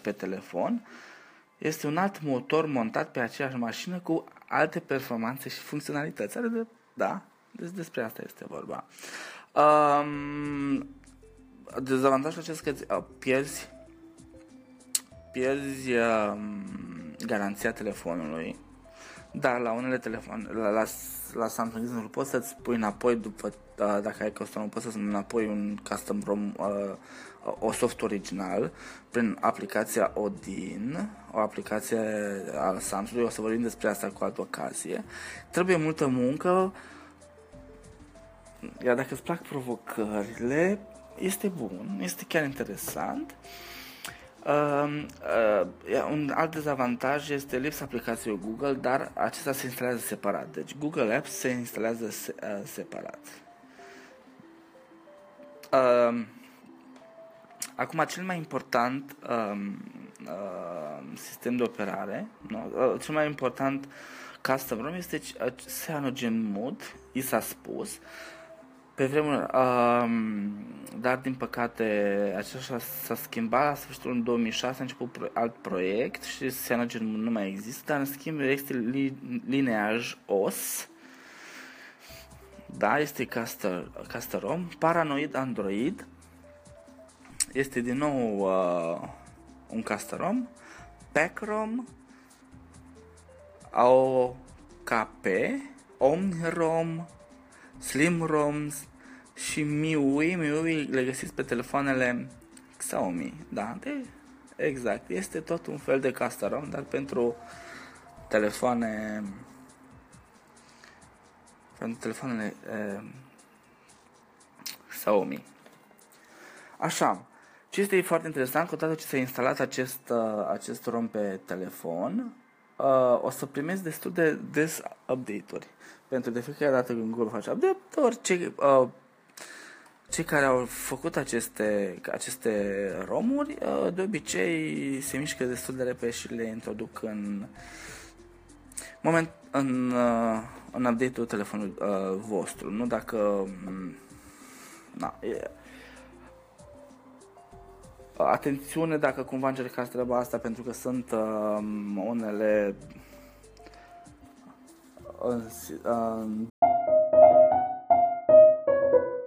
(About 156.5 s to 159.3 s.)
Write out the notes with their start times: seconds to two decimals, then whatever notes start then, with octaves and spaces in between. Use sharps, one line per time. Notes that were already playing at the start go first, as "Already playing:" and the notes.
156.62 F5
156.87 D#5
157.13 D#5
157.22 F5
157.31 D#5
157.51 F#5
157.90 F5
158.29 D#5
158.67 C#5
158.82 C#5
158.93 B4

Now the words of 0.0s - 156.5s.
pe telefon. Este un alt motor montat pe aceeași mașină cu alte performanțe și funcționalități. De, da, despre asta este vorba. Um, dezavantajul acesta că uh, pierzi pierzi um, garanția telefonului. Dar la unele telefoane, la, la, la Samsung, exemplu, poți să-ți pui înapoi după, uh, dacă ai custom, poți să-ți înapoi un custom ROM, uh, o soft original, prin aplicația Odin, o aplicație a Samsung, o să vorbim despre asta cu altă ocazie. Trebuie multă muncă, iar dacă îți plac provocările, este bun, este chiar interesant. Uh, uh, un alt dezavantaj este lipsa aplicației Google, dar acesta se instalează separat. Deci Google Apps se instalează se, uh, separat. Uh, acum, cel mai important uh, uh, sistem de operare, nu? Uh, cel mai important custom ROM este Cyanogen Mode, i s-a spus, uh, pe vremuri, um, dar din păcate acesta s-a schimbat. La sfârșitul în 2006, a început pro- alt proiect și Cyanogen nu mai există, dar în schimb este li- lineaj OS, da, este Caster, Casterom, Paranoid Android, este din nou uh, un Casterom, Packrom, AOKP, OmniROM, Slim ROMs și MIUI. MIUI le găsiți pe telefoanele Xiaomi, da? De, exact, este tot un fel de custom ROM, dar pentru telefoane pentru telefoanele eh, Xiaomi. Așa, ce este foarte interesant, că odată ce s-a instalat acest, uh, acest ROM pe telefon, uh, o să primesc destul de des update-uri. Pentru de fiecare dată când Google face update, orice, uh, cei care au făcut aceste, aceste romuri, uh, de obicei se mișcă destul de repede și le introduc în moment în, uh, în update-ul telefonului uh, vostru, nu dacă mm, na, e, atențiune dacă cumva încercați treaba asta pentru că sunt uh, unele în